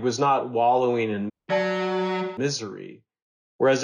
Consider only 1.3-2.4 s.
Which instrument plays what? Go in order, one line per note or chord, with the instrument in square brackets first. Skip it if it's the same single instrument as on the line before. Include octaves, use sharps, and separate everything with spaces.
[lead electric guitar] F#3 [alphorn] F#4 [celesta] D5 A5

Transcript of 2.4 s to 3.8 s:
misery. Whereas